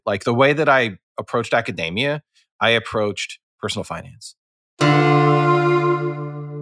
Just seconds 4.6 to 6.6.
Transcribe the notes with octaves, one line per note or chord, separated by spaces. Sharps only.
D3 F4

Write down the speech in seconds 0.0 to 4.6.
Like the way that I approached academia, I approached personal finance.